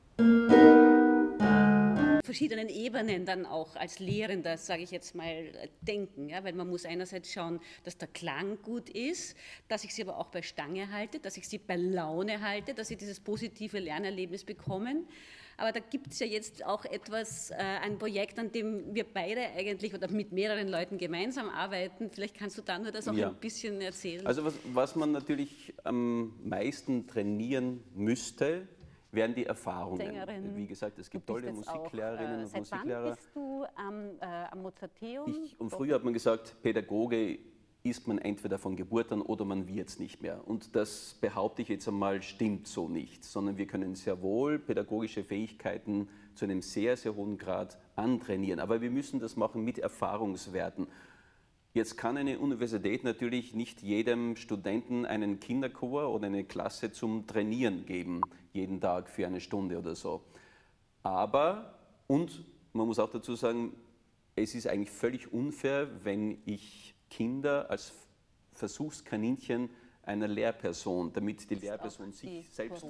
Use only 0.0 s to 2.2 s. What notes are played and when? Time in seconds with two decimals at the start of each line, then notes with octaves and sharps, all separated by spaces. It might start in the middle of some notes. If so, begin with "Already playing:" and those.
0.19 A#3
0.49 B3 D#4 G4 A#4
1.40 D2 G#3
1.96 D#3 D4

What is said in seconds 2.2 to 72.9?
verschiedenen Ebenen dann auch als Lehrender, sage ich jetzt mal, denken, ja, weil man muss einerseits schauen, dass der Klang gut ist, dass ich sie aber auch bei Stange halte, dass ich sie bei Laune halte, dass sie dieses positive Lernerlebnis bekommen. Aber da gibt es ja jetzt auch etwas, äh, ein Projekt, an dem wir beide eigentlich oder mit mehreren Leuten gemeinsam arbeiten. Vielleicht kannst du da nur das auch ja. ein bisschen erzählen. Also was, was man natürlich am meisten trainieren müsste, wären die Erfahrungen. Sängerin. Wie gesagt, es gibt tolle Musiklehrerinnen auch, äh, und Musiklehrer. Wann bist du am, äh, am Mozarteum? Ich, und früher hat man gesagt, Pädagoge ist man entweder von Geburt an oder man wird es nicht mehr. Und das behaupte ich jetzt einmal, stimmt so nicht, sondern wir können sehr wohl pädagogische Fähigkeiten zu einem sehr, sehr hohen Grad antrainieren. Aber wir müssen das machen mit Erfahrungswerten. Jetzt kann eine Universität natürlich nicht jedem Studenten einen Kinderchor oder eine Klasse zum Trainieren geben, jeden Tag für eine Stunde oder so. Aber, und man muss auch dazu sagen, es ist eigentlich völlig unfair, wenn ich Kinder als Versuchskaninchen einer Lehrperson, damit die Lehrperson sich selbst